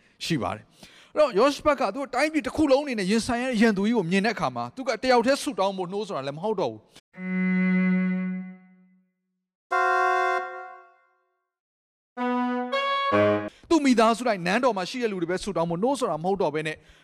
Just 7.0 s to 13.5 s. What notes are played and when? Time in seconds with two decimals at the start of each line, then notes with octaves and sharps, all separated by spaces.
7.18 F#3
9.72 F#4 C5 F5
12.18 B3
12.71 C#5
13.11 G#2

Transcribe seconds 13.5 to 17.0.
သူ့မိသားစုလိုက်နန်းတော်မှာရှိတဲ့လူတွေပဲဆုတောင်းဖို့နှိုးဆိုတာမဟုတ်တော့ဘဲနဲ့